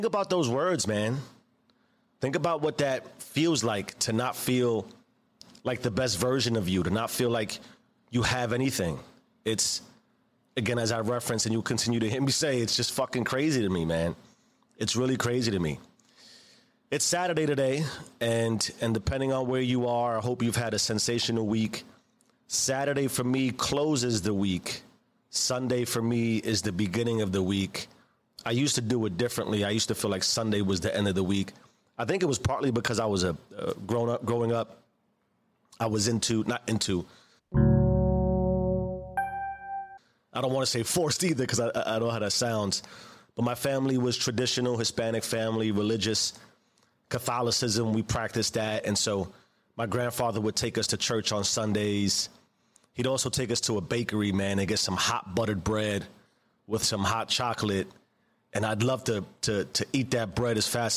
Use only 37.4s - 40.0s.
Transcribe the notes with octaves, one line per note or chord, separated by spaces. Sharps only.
C#2 A2 F#3
G5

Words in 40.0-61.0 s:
I don't want to say forced either because I, I don't know how that sounds. But my family was traditional Hispanic family, religious Catholicism. We practiced that, and so my grandfather would take us to church on Sundays. He'd also take us to a bakery, man, and get some hot buttered bread with some hot chocolate. And I'd love to to to eat that bread as fast